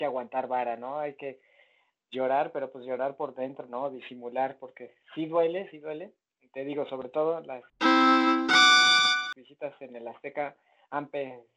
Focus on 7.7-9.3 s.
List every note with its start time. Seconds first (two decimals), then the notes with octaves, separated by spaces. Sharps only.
7.81 C4 E4
8.49 F#5 D6